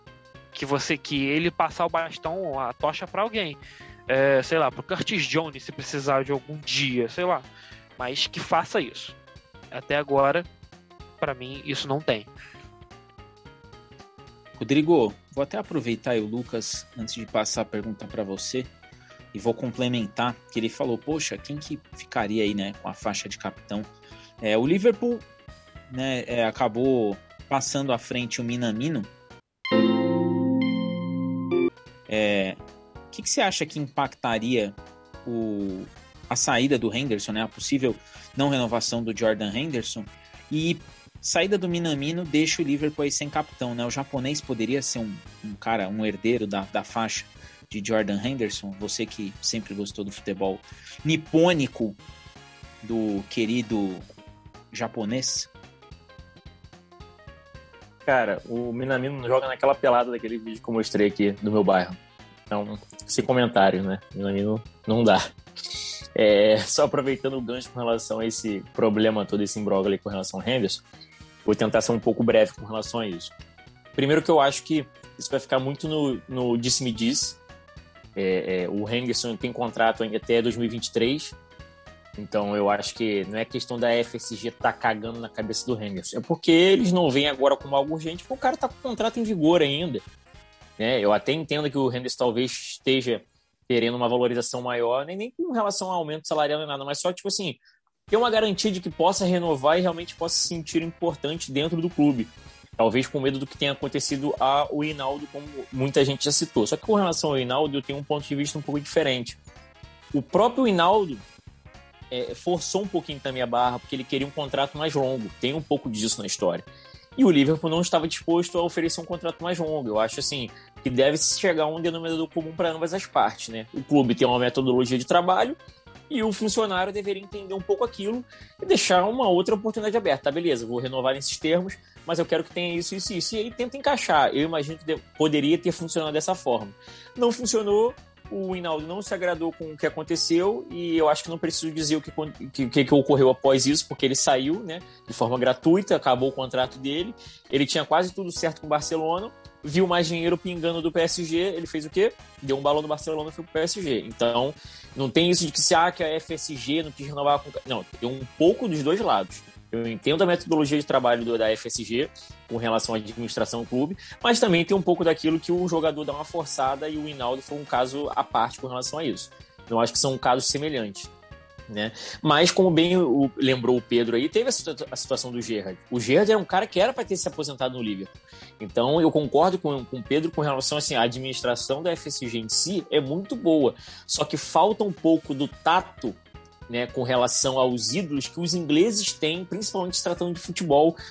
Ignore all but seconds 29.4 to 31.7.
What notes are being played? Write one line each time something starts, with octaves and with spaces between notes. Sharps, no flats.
C6
A2 F3 C4 A#5
C6
C3 F3 D6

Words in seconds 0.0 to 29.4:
que você que ele passar o bastão, a tocha para alguém. É, sei lá, pro Curtis Jones se precisar de algum dia, sei lá mas que faça isso. Até agora, para mim, isso não tem. Rodrigo, vou até aproveitar o Lucas antes de passar a pergunta para você e vou complementar que ele falou, poxa, quem que ficaria aí, né, com a faixa de capitão? É, o Liverpool, né, é, acabou passando à frente o Minamino.